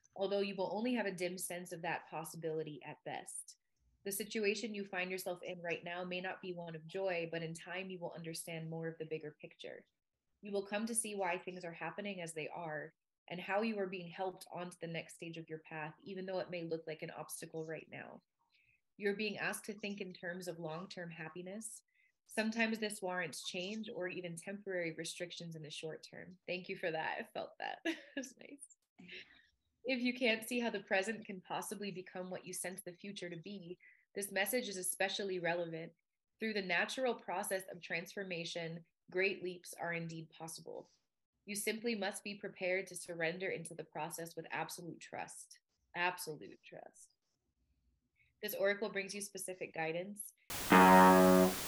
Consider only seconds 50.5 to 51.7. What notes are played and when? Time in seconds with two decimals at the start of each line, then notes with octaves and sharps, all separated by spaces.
50.72 F#2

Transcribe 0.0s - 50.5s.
although you will only have a dim sense of that possibility at best. The situation you find yourself in right now may not be one of joy, but in time you will understand more of the bigger picture. You will come to see why things are happening as they are and how you are being helped onto the next stage of your path, even though it may look like an obstacle right now. You're being asked to think in terms of long term happiness. Sometimes this warrants change or even temporary restrictions in the short term. Thank you for that. I felt that. it was nice. If you can't see how the present can possibly become what you sense the future to be, this message is especially relevant. Through the natural process of transformation, great leaps are indeed possible. You simply must be prepared to surrender into the process with absolute trust. Absolute trust. This oracle brings you specific guidance.